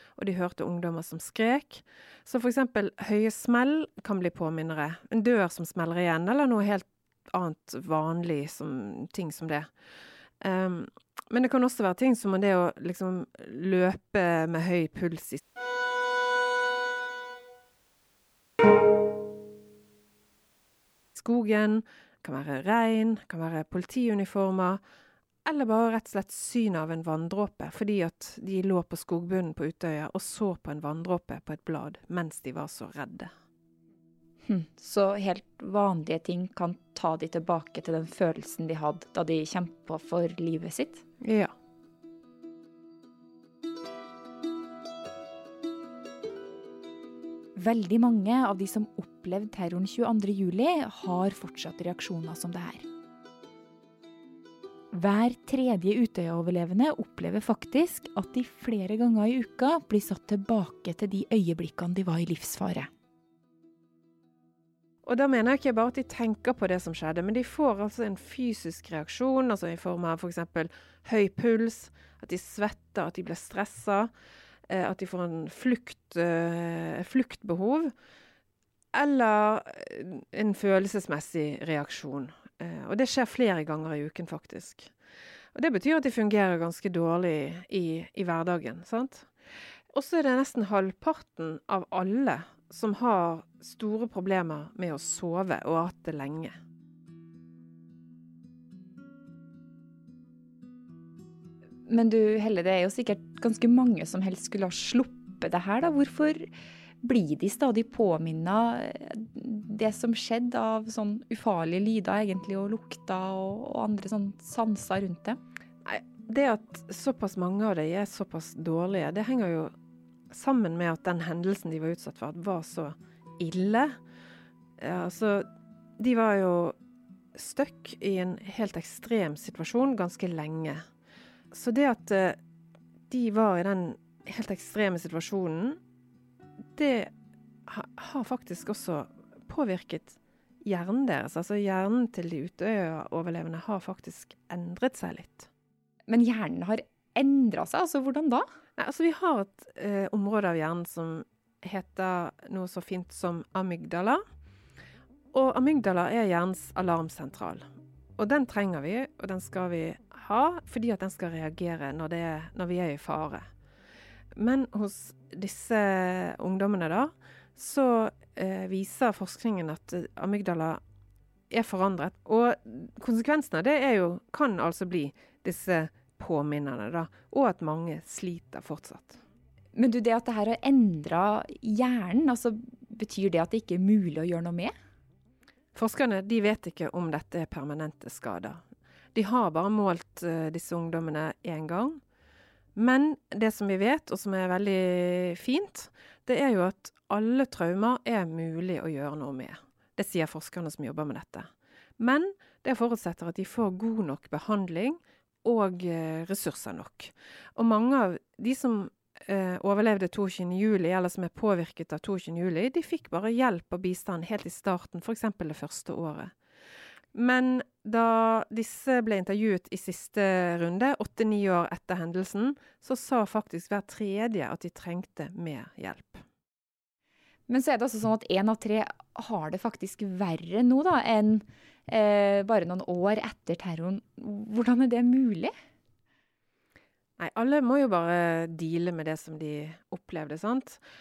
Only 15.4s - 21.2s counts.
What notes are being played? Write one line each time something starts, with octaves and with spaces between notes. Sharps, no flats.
B4 F#5
G#3 A#4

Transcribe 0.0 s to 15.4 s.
og de hørte ungdommer som skrek. Så for eksempel høye smell kan bli påminnere. En dør som smeller igjen, eller noe helt annet vanlig som, ting som det. Um, men det kan også være ting som det å liksom løpe med høy puls i